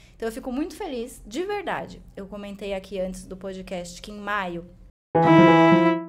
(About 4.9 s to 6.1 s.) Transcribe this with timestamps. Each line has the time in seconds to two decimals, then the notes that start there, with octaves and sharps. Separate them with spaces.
5.15 E3
5.24 D#3 E4
5.38 F3
5.48 E3
5.72 F3